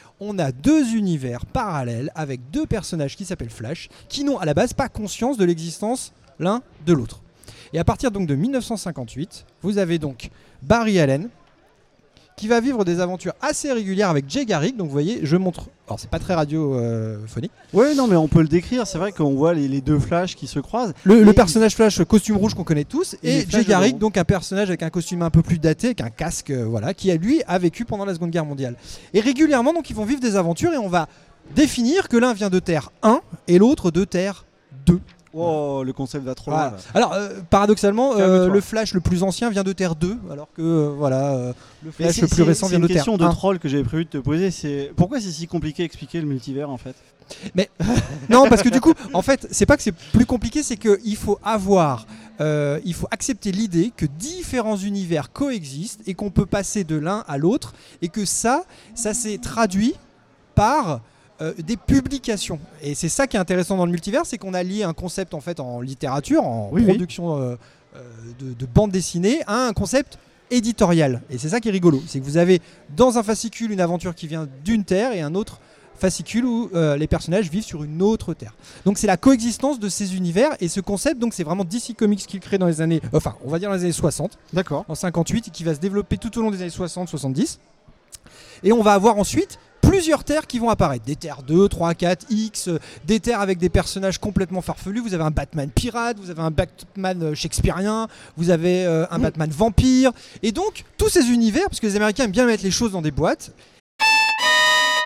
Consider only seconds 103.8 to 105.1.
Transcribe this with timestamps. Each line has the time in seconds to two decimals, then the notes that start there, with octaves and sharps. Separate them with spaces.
104.00 A5
104.40 D#5 B5